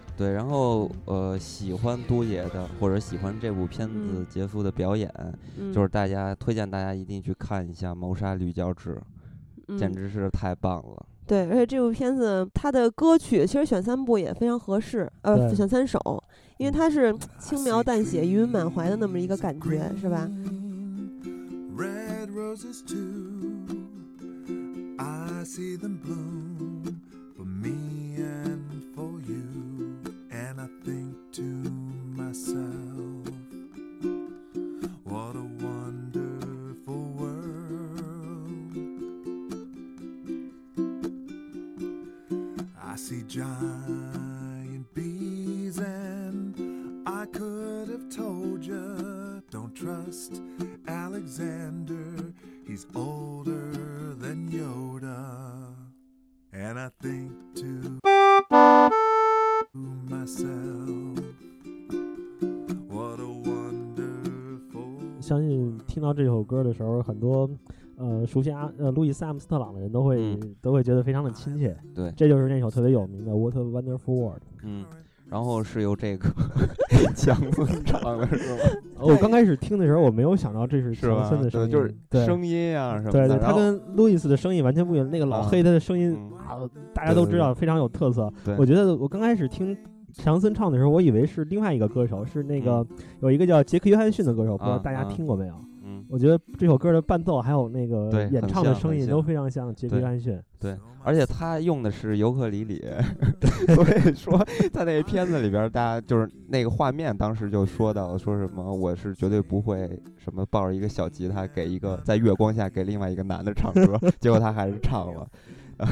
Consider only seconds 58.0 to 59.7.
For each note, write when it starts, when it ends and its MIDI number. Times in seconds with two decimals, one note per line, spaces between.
58.05 58.39 67
58.05 58.39 86
58.52 58.87 59
58.52 58.87 62
58.90 59.61 69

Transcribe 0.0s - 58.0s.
对，然后呃，喜欢都爷的或者喜欢这部片子杰夫的表演，就是大家推荐大家一定去看一下《谋杀绿胶质》，简直是太棒了。对，而且这部片子它的歌曲其实选三部也非常合适，呃，选三首，因为它是轻描淡写、余韵满怀的那么一个感觉，是吧？I see them bloom for me and for you, and I think to myself, what a wonderful world. I see giant bees, and I could have told you, don't trust Alexander, he's older than Yoda. And I think to